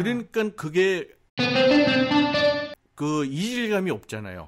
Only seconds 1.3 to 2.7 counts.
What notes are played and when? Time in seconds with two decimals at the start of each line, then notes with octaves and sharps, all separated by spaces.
1.40 B3
1.56 C4
1.71 D4
1.87 C4
2.11 D4
2.34 D4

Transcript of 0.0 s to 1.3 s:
그러니까 그게